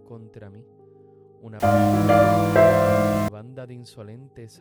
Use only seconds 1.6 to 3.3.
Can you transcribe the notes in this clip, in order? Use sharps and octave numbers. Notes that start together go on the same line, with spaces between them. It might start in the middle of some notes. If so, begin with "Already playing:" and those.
G#2 D5 F5
E3
D5 F5
E3
E3 C5 E5
G#2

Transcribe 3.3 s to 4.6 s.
banda de insolentes